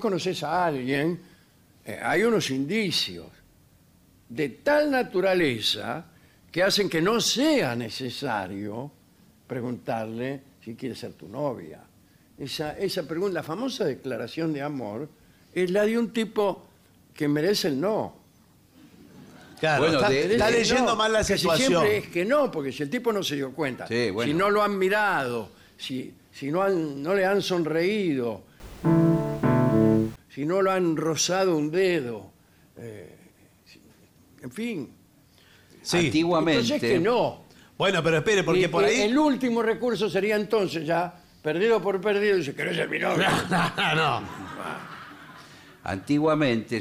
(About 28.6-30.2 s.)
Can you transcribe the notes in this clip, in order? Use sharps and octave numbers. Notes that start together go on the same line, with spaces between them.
D3 E3 A3 E4
B2 D3 A3 E4
A2